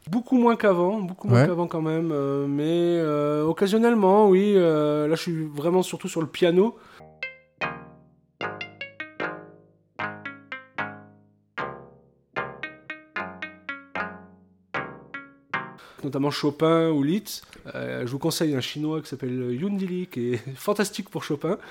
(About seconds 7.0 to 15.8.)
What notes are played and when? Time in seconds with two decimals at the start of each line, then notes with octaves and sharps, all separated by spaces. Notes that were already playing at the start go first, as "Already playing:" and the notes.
Already playing: D#2
7.23 C5
7.61 D#2 C#3 F3 A#3 D#5
8.41 G#1 G#2 F3 G#3 F5
8.61 F5
8.81 C#5
9.00 D#4
9.20 G#1 G#2 F3 G#3 C4
9.99 G#2 D#3 G#3 C4
10.25 C#4
10.52 C4
10.78 G#2 D#3 G#3 C#4
11.58 C#2 C3 F3 A#3
12.36 C#2 C3 F3 A#3 F4
12.63 D#4
12.90 D#4
13.16 F#2 F3 G#3 F4
13.42 D#4
13.69 C#4
13.95 F#2 F3 G#3 C4
14.74 C#2 C3 D#3 F#3 A#3 C#4
15.14 C#4
15.54 C3 D#3 F#3 A#3 C4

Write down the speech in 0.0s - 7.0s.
Beaucoup moins qu'avant, beaucoup moins Ouais. qu'avant quand même, euh, mais euh, occasionnellement, oui. euh, là, je suis vraiment surtout sur le piano,